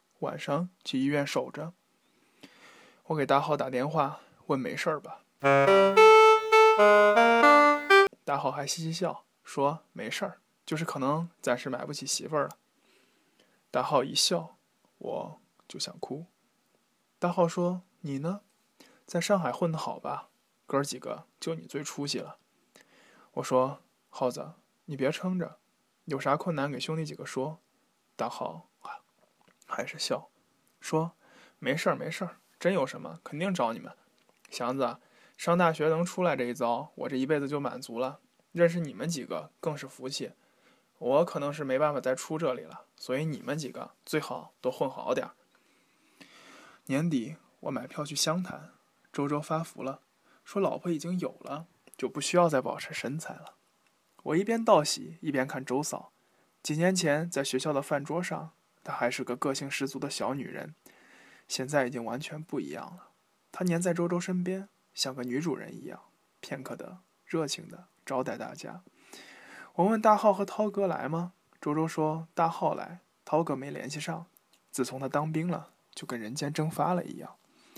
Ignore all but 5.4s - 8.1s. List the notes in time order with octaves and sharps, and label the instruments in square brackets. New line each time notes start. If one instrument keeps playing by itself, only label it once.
[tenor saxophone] C#3
G3
A4
A4
G#3
A#3
D4
G4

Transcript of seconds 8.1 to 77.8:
大浩还嘻嘻笑说：“没事儿，就是可能暂时买不起媳妇儿了。”大浩一笑，我就想哭。大浩说：“你呢，在上海混得好吧？哥几个就你最出息了。”我说：“浩子，你别撑着，有啥困难给兄弟几个说。”大浩还是笑，说：“没事儿，没事儿，真有什么肯定找你们。祥子。”上大学能出来这一遭，我这一辈子就满足了。认识你们几个更是福气。我可能是没办法再出这里了，所以你们几个最好都混好点儿。年底我买票去湘潭，周周发福了，说老婆已经有了，就不需要再保持身材了。我一边道喜一边看周嫂。几年前在学校的饭桌上，她还是个个性十足的小女人，现在已经完全不一样了。她黏在周周身边。像个女主人一样，片刻的热情的招待大家。我问大浩和涛哥来吗？周周说大浩来，涛哥没联系上。自从他当兵了，就跟人间蒸发了一样。